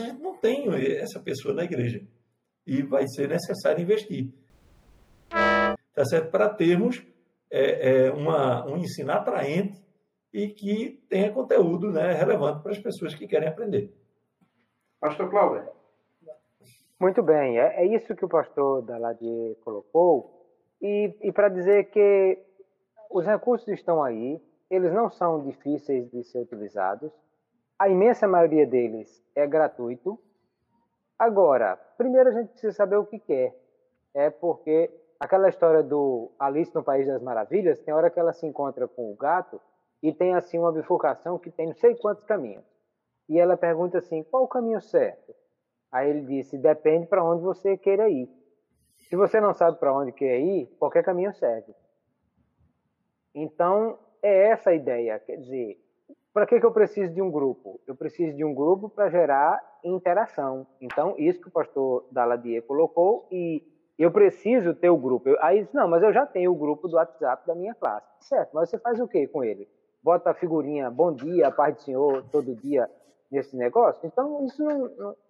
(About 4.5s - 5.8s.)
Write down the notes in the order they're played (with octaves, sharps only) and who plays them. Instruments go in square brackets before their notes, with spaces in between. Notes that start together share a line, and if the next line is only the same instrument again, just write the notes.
[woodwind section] C#2 A4 D5 [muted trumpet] E4